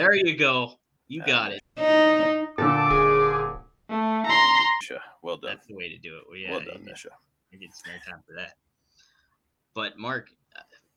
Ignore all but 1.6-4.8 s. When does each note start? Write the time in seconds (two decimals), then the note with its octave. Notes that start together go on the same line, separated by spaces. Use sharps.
1.80 D#4
2.58 A#2 D3 A4 D6
2.90 D#1 G#4
3.89 A3
4.26 A#5 C6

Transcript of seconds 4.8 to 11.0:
Nesha. Well done. That's the way to do it. Well, yeah, well done, yeah. Nesha. I get spare time for that. But Mark, uh,